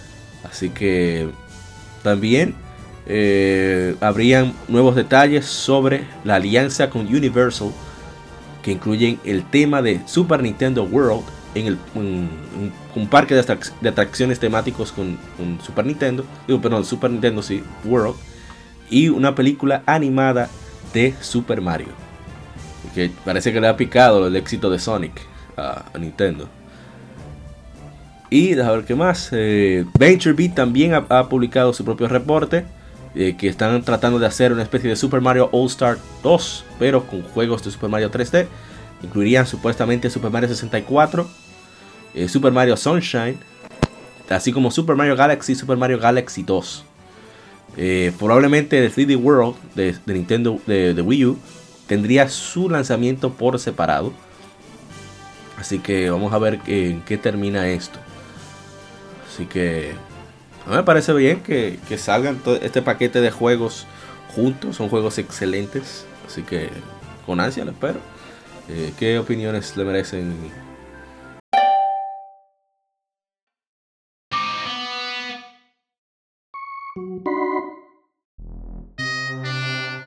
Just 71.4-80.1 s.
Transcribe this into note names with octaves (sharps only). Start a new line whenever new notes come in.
D5 G5
C4 D#4 D6
B3
C#6
F#3
D4 D#4 F#4 B5 C6
E1
C3 D#5
C3 D4